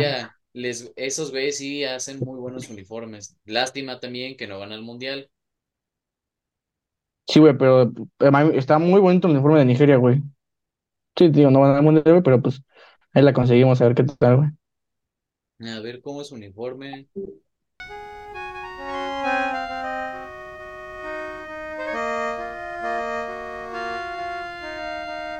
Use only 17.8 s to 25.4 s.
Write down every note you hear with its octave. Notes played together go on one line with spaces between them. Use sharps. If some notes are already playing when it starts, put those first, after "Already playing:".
Already playing: F#5
G#4
F#4 G#5
G#5
A#5
C#4
C#6
C6
C4 G#5
F5
C4
D#5
F#4
F#4
D#4
D#4
C5
C#5
A#3 D#5
F4
A#3 D#5
F#4
F4 F5
F4
D#4
D#4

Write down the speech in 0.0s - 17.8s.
Nigeria, les, esos güeyes sí hacen muy buenos uniformes. Lástima también que no van al mundial. Sí, güey, pero eh, está muy bonito el uniforme de Nigeria, güey. Sí, tío, no van al mundial, güey, pero pues ahí la conseguimos, a ver qué tal, güey. A ver cómo es su uniforme.